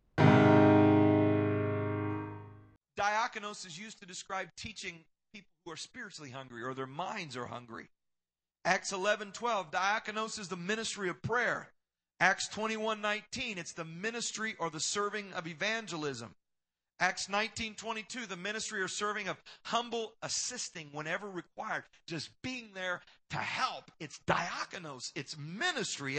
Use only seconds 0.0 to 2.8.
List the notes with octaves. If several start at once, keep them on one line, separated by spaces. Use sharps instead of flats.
G#2 C3 D#3